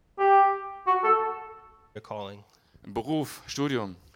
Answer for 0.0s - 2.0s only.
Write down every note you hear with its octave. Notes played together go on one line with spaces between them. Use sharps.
G4
F#4
A4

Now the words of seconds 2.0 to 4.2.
a calling. Beruf, Studium,